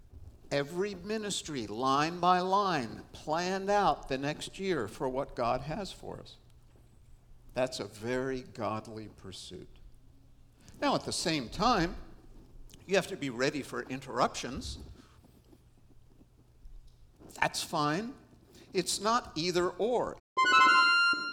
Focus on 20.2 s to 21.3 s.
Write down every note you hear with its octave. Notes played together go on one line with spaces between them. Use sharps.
C6
F#6
E6
C6
F6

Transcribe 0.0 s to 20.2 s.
Every ministry, line by line, planned out the next year for what God has for us. That's a very godly pursuit. Now, at the same time, you have to be ready for interruptions. That's fine. It's not either or.